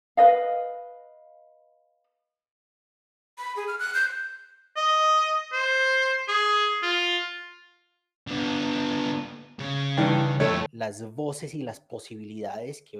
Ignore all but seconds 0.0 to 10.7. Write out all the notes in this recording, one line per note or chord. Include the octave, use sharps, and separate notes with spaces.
B4 D#5 F5
B5
G#4
F6
F#6
G6
D#5
C5
G#4
F4
D3 B3
C#3
G2 D#3 E3
F2 A3 C#5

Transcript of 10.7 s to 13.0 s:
las voces y las posibilidades que